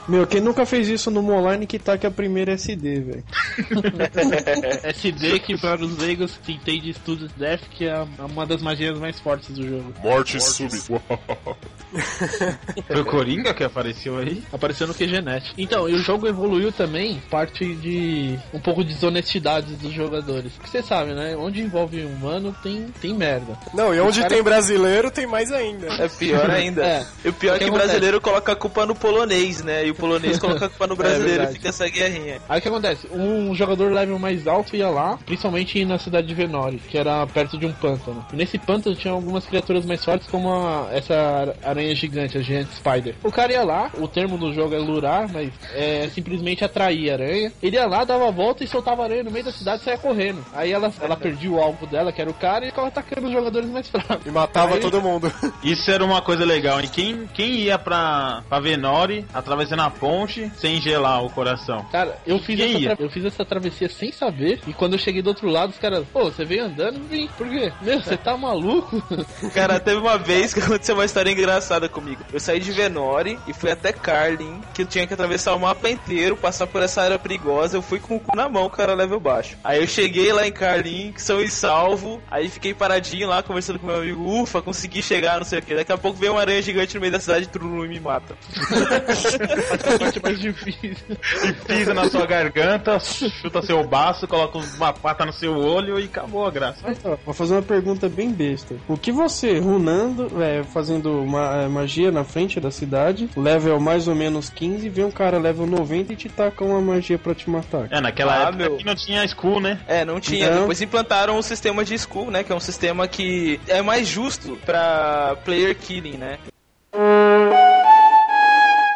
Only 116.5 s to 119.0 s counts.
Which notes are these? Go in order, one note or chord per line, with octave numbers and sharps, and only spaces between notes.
G#3
F#5
A5
G#5